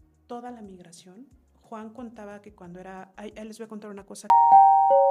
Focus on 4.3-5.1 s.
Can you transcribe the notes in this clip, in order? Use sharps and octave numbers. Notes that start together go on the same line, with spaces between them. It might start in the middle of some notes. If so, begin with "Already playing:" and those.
Already playing: G5 A#5
G5
C#5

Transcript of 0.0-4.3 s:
toda la migración, Juan contaba que cuando era, ahí les voy a contar una cosa